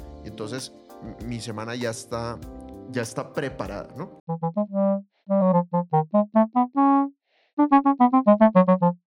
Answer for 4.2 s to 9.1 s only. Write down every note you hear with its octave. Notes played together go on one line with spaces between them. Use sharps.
E3
E3
G#3
G3
G3
F#3
F3
F3
D#3
G#3
A3
B3
C#4
D4
C#4
C#4
B3
C4
G#3
A3
F#3
F#3
F3